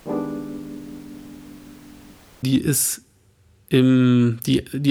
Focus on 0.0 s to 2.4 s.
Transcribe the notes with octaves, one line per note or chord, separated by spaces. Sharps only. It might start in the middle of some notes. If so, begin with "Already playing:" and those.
D#3 G3 G#3 B3 D4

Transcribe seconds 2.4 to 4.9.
die ist im, die, die